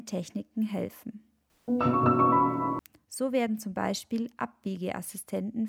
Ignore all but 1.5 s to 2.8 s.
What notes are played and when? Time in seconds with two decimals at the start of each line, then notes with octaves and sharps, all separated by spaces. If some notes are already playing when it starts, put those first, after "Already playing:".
1.68 B3
1.81 B2 E6
1.93 C#6
2.03 B2 E6
2.19 B3 C#6
2.32 B5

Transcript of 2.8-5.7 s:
So werden zum Beispiel Abbiegeassistenten